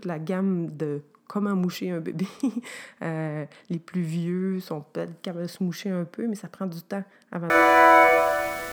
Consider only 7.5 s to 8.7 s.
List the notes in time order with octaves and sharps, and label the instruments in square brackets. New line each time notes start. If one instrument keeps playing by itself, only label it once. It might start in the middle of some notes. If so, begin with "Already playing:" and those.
Already playing: [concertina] E4 B4 D5 F#5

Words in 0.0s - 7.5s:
la gamme de comment moucher un bébé. Euh, les plus vieux sont peut-être capables de se moucher un peu, mais ça prend du temps avant